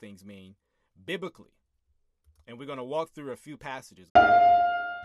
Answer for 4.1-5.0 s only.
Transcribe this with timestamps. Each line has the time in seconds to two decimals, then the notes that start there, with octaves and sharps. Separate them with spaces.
4.15 F5